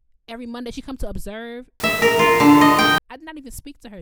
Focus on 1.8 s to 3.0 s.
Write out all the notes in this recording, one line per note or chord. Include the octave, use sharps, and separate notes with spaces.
E5
A#4
F4
D3
D#5
G5